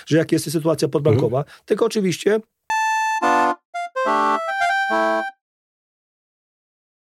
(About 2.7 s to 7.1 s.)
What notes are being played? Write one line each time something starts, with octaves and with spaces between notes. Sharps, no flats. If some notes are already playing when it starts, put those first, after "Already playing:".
Already playing: A5
B3 D4 F4 A5
F5
C5
A3 D4 G4 E5
G5
F5
G5
A3 E4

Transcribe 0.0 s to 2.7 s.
że jak jest sytuacja podbankowa. Mm. Tylko oczywiście